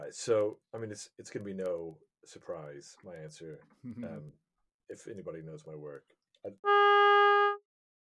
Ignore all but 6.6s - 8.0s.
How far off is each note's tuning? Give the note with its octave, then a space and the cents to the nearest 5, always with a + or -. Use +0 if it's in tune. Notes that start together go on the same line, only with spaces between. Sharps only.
G#4 -30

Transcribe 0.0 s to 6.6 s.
right, so I mean, it's it's going to be no surprise. My answer, um, if anybody knows my work, I,